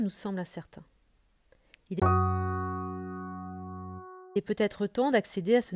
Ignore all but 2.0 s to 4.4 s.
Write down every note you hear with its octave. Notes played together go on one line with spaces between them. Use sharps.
F#2 F#4 D#6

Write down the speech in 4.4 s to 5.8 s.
est peut-être temps d'accéder à ce